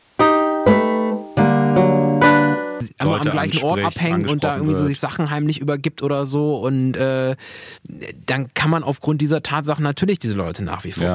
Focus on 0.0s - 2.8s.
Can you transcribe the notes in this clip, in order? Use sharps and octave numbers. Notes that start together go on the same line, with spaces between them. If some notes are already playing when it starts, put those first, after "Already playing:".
D#4 G4
A3 B4
D3 G3 A#3
F#3
D4 B4